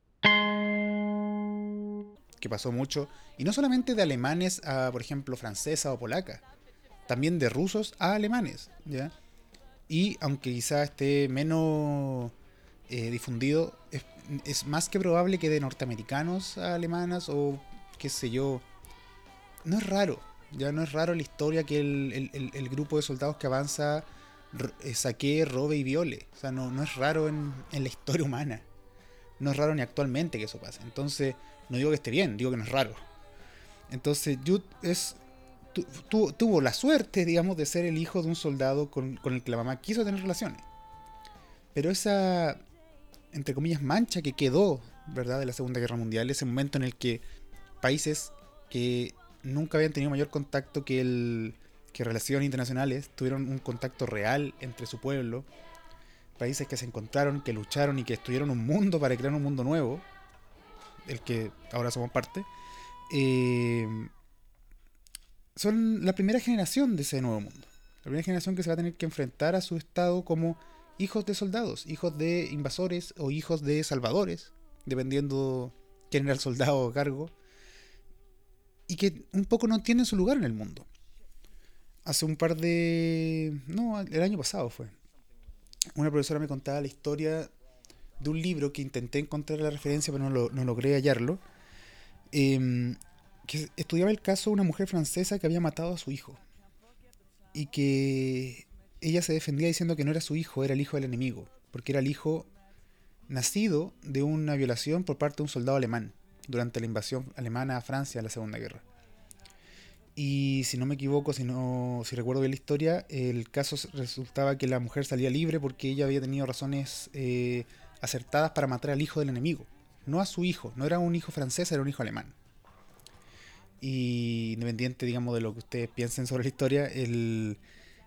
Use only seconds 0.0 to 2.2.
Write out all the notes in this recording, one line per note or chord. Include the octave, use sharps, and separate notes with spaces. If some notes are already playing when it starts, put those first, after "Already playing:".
G#3 C6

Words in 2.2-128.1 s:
que pasó mucho, y no solamente de alemanes a, por ejemplo, francesa o polaca, también de rusos a alemanes, ¿ya? Y aunque quizá esté menos eh, difundido, es, más que probable que de norteamericanos a alemanas o qué sé yo. No es raro, ya no es raro la historia que el, el- grupo de soldados que avanza eh, saquee, robe y viole. O sea, no, no es raro en, la historia humana. No es raro ni actualmente que eso pase. Entonces, no digo que esté bien, digo que no es raro. Entonces, Jude es, tu- tuvo la suerte, digamos, de ser el hijo de un soldado con, con el que la mamá quiso tener relaciones. Pero esa, entre comillas, mancha que quedó, ¿verdad?, de la Segunda Guerra Mundial, ese momento en el que países que nunca habían tenido mayor contacto que el que relaciones internacionales tuvieron un contacto real entre su pueblo países que se encontraron que lucharon y que estudiaron un mundo para crear un mundo nuevo el que ahora somos parte eh, son la primera generación de ese nuevo mundo la primera generación que se va a tener que enfrentar a su estado como hijos de soldados hijos de invasores o hijos de salvadores dependiendo quién era el soldado a cargo y que un poco no tienen su lugar en el mundo. Hace un par de... No, el año pasado fue. Una profesora me contaba la historia de un libro que intenté encontrar la referencia, pero no, lo- no logré hallarlo. em, que estudiaba el caso de una mujer francesa que había matado a su hijo. Y que ella se defendía diciendo que no era su hijo, era el hijo del enemigo. Porque era el hijo nacido de una violación por parte de un soldado alemán durante la invasión alemana a Francia en la Segunda Guerra. Y si no me equivoco, si no, si recuerdo bien la historia, el caso resultaba que la mujer salía libre porque ella había tenido razones eh, acertadas para matar al hijo del enemigo, no a su hijo, no era un hijo francés, era un hijo alemán. Y independiente, digamos, de lo que ustedes piensen sobre la historia, el,